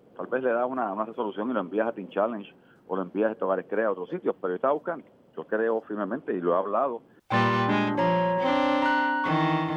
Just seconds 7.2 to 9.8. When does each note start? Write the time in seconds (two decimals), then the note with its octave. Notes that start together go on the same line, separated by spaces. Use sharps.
7.30 A#2 G3 B4 G5 C6 A6
7.68 G#3 D4
7.98 F3 C#5 A#5
8.40 C4 D4
8.82 A#5 F#6
9.24 D#3 E3 C#6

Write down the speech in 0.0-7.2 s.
tal vez le das una, una resolución y lo envías a Team Challenge o lo envías a Hogares Crea a otros sitios, pero yo estaba buscando, yo creo firmemente y lo he hablado,